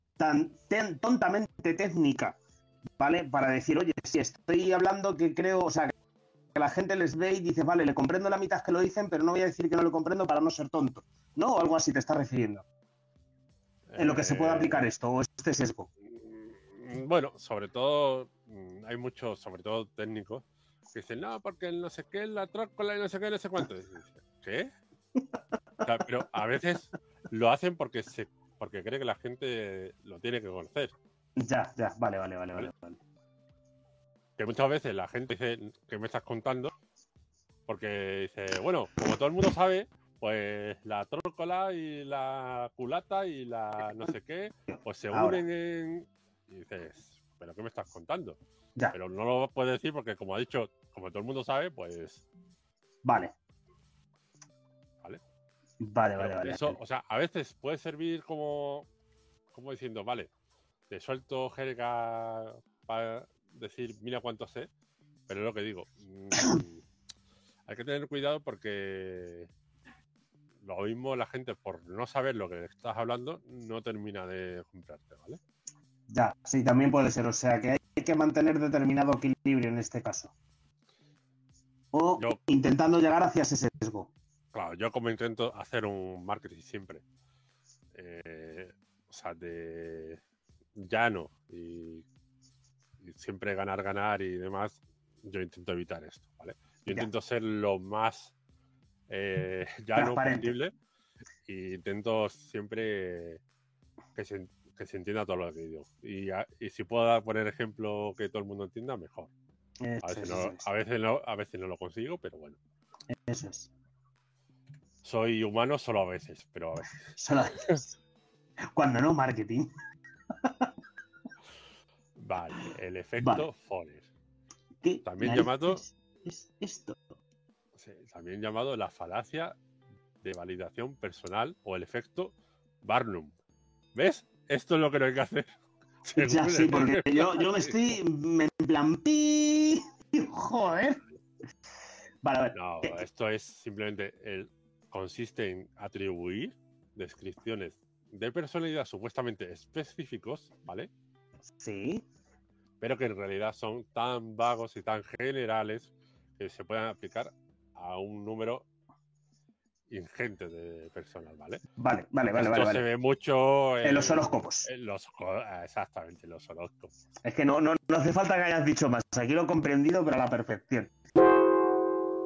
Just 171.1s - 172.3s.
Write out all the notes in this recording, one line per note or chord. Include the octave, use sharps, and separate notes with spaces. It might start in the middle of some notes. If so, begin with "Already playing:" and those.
E4 F#4 G#4 C5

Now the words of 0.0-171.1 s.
tan tontamente técnica, ¿vale? Para decir, oye, si estoy hablando que creo, o sea, que la gente les ve y dice, vale, le comprendo la mitad que lo dicen, pero no voy a decir que no lo comprendo para no ser tonto. ¿No? O algo así te estás refiriendo. En lo que se puede Eh, aplicar esto, o este sesgo. Mm, Bueno, sobre todo, mm, hay muchos, sobre todo técnicos, que dicen, no, porque el no sé qué, la trócola y no sé qué, no sé cuánto. ¿Qué? O sea, pero a veces lo hacen porque se porque cree que la gente lo tiene que conocer. Ya, ya, vale, vale, vale, vale. vale. Que muchas veces la gente dice, ¿qué me estás contando? Porque dice, bueno, como todo el mundo sabe, pues la trócola y la culata y la no sé qué, pues se Ahora. unen en... Y dices, ¿pero qué me estás contando? Ya, Pero no lo puedes decir porque, como ha dicho, como todo el mundo sabe, pues vale. Vale, vale, vale. Eso, o sea, a veces puede servir como, como diciendo, vale, te suelto jerga para decir, mira cuánto sé, pero es lo que digo. mm, hay que tener cuidado porque lo mismo la gente, por no saber lo que le estás hablando, no termina de comprarte, ¿vale? Ya, sí, también puede ser. O sea que hay que mantener determinado equilibrio en este caso. O Yo- intentando llegar hacia ese sesgo. Claro, yo como intento hacer un marketing siempre, eh, o sea, de llano y, y siempre ganar, ganar y demás, yo intento evitar esto, ¿vale? Yo Ya. intento ser lo más eh, llano posible y intento siempre que se, que se entienda todo lo que digo. Y, a- y si puedo dar- poner ejemplo que todo el mundo entienda, mejor. A veces, es, no, es. a veces no, a veces no lo consigo, pero bueno. Eso es. Soy humano solo a veces, pero a veces. Solo- Cuando no, marketing. Vale, el efecto Vale. Forer. ¿Qué También llamado- Es esto. Sí, también llamado la falacia de validación personal o el efecto Barnum. ¿Ves? Esto es lo que no hay que hacer. Ya, sí, porque yo, yo me estoy me- en plan pi. Joder. Vale, a ver. No, esto es simplemente el consiste en atribuir descripciones de personalidad supuestamente específicos, ¿vale? Sí. Pero que en realidad son tan vagos y tan generales que se pueden aplicar a un número ingente de personas, ¿vale? Vale, vale, vale, Esto vale. se vale. ve mucho En los horóscopos. en los jo- exactamente, en los horóscopos. Es que no, no, no hace falta que hayas dicho más. Aquí lo he comprendido, pero a la perfección.